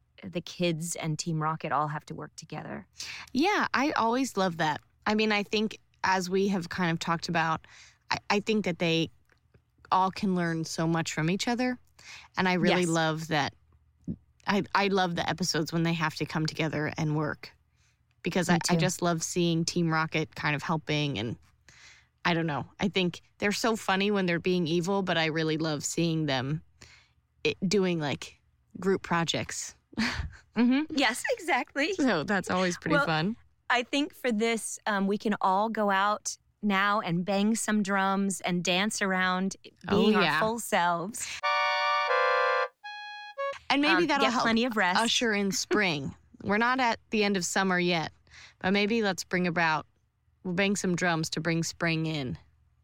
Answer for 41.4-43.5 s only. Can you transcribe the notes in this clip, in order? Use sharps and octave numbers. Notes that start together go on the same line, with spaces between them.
D5 F#5 A#5 C#6 D6
B4 C5 D5 F5 G#5
G#5
C#5